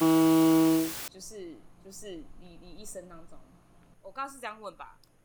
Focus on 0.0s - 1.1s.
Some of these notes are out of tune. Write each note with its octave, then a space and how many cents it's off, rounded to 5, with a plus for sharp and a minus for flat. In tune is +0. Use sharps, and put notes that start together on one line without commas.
E3 -35